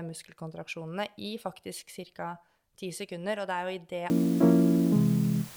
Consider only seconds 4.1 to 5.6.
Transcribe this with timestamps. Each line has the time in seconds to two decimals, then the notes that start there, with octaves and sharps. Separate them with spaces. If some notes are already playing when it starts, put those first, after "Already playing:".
Already playing: F3 A#3 C#4 E4
4.40 F3 A#3 C#4 E4
4.92 C3 E3 G#3